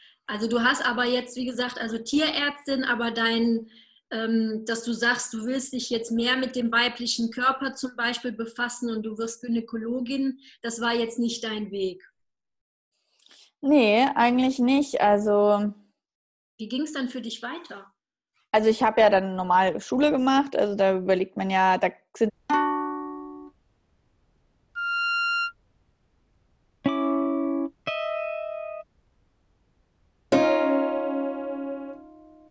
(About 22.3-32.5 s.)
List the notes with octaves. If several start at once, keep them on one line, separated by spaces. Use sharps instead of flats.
D4 F#4
F6
C#4 E4 D6
D#5 E5
C#4 D#4 F4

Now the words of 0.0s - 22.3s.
Also du hast aber jetzt, wie gesagt, also Tierärztin, aber dein, ähm, dass du sagst, du willst dich jetzt mehr mit dem weiblichen Körper zum Beispiel befassen und du wirst Gynäkologin, das war jetzt nicht dein Weg. Nee, eigentlich nicht. Also. Wie ging es dann für dich weiter? Also ich habe ja dann normal Schule gemacht, also da überlegt man ja, da sind